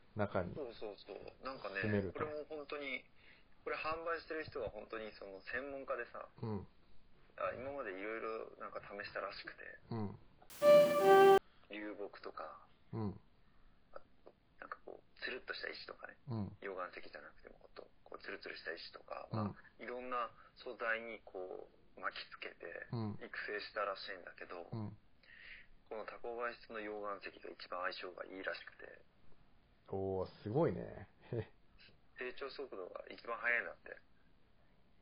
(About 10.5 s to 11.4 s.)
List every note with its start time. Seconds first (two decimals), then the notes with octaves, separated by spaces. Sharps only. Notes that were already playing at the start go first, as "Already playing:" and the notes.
10.63 D5
11.02 G4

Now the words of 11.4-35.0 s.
流木とか、うん。なんかこう、つるっとした石とかね、うん。溶岩石じゃなくてもこうこうつるつるした石とか、いろんな素材にこう巻きつけてうん育成したらしいんだけど、うん。この多孔媒質の溶岩石が一番相性がいいらしくて、おー、すごいね。へ成長速度が一番速いんだって。